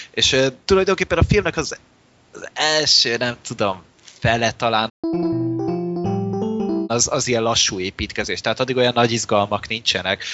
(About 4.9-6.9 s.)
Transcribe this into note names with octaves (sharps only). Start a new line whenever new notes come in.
E4
F3 F4
E4
B2
G4
F3 F4
F4
A2 F3 G3 G4
G4
A3 A4
G3 G4
E4